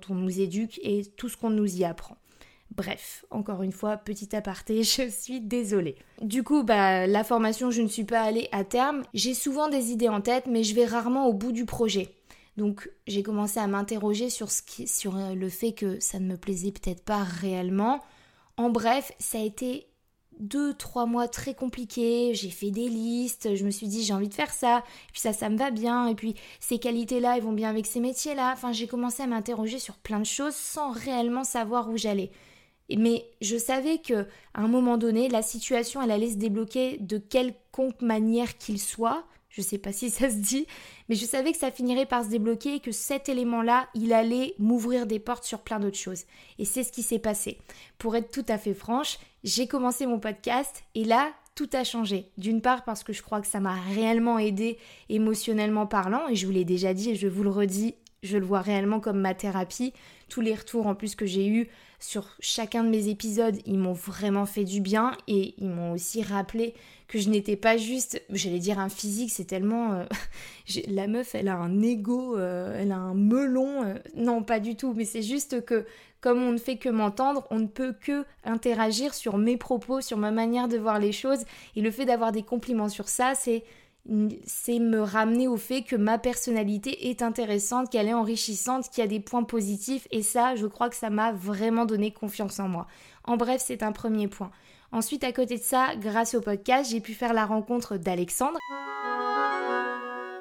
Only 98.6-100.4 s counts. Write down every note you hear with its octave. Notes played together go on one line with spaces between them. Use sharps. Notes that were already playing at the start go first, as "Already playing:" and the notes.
Already playing: B5
C#4
G#4
B3 G#5
G#4 G#5
C#4 B4
G#5
F#4 C#6
B4
B3 C#5
B3
B3
F#4